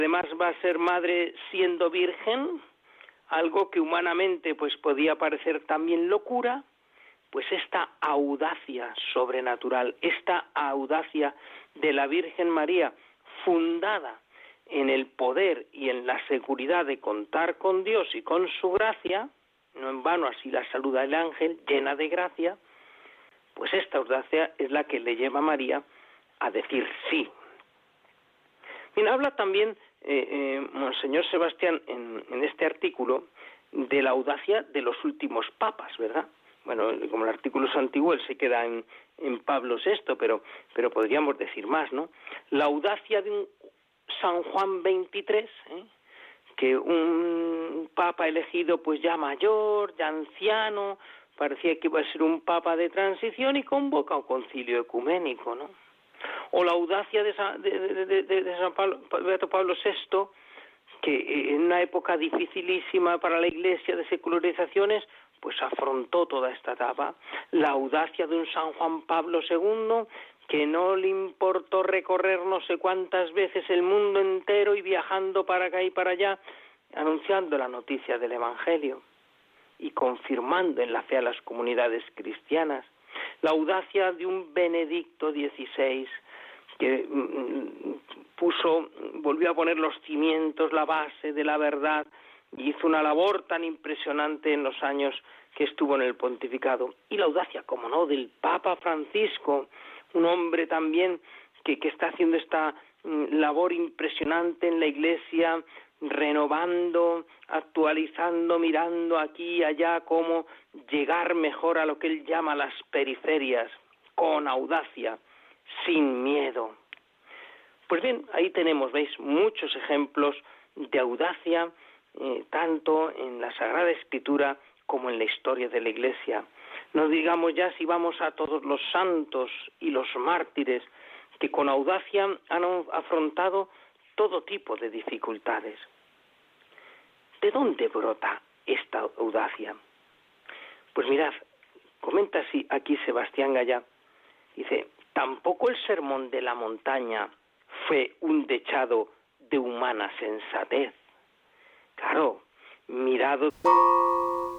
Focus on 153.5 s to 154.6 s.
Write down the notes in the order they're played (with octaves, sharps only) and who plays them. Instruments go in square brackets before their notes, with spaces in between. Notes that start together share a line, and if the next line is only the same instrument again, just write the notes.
[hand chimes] F4 C5 A#5 B5 C#6 D6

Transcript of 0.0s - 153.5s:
además va a ser madre siendo virgen, algo que humanamente pues podía parecer también locura, pues esta audacia sobrenatural, esta audacia de la Virgen María, fundada en el poder y en la seguridad de contar con Dios y con su gracia, no en vano así la saluda el ángel, llena de gracia, pues esta audacia es la que le lleva a María a decir sí. Bien, habla también eh, eh, Monseñor Sebastián en, en este artículo de la audacia de los últimos papas, ¿verdad? Bueno, como el artículo es antiguo, él se queda en, Pablo VI, pero, pero podríamos decir más, ¿no? La audacia de un San Juan XXIII, ¿eh? que un papa elegido pues ya mayor, ya anciano, parecía que iba a ser un papa de transición y convoca un concilio ecuménico, ¿no? O la audacia de San, Pablo, Pablo VI, que en una época dificilísima para la Iglesia de secularizaciones, pues afrontó toda esta etapa. La audacia de un San Juan Pablo II, que no le importó recorrer no sé cuántas veces el mundo entero y viajando para acá y para allá, anunciando la noticia del Evangelio y confirmando en la fe a las comunidades cristianas. La audacia de un Benedicto XVI que mm, puso, volvió a poner los cimientos, la base de la verdad y hizo una labor tan impresionante en los años que estuvo en el pontificado. Y la audacia, como no, del Papa Francisco, un hombre también que, que está haciendo esta mm, labor impresionante en la Iglesia, renovando, actualizando, mirando aquí y allá cómo llegar mejor a lo que él llama las periferias, con audacia, sin miedo. Pues bien, ahí tenemos, veis, muchos ejemplos de audacia, eh, tanto en la Sagrada Escritura como en la historia de la Iglesia. No digamos ya si vamos a todos los santos y los mártires que con audacia han afrontado todo tipo de dificultades. ¿De dónde brota esta audacia? Pues mirad, comenta así aquí Sebastián Gallá, dice, tampoco el sermón de la montaña fue un dechado de humana sensatez. Claro, mirado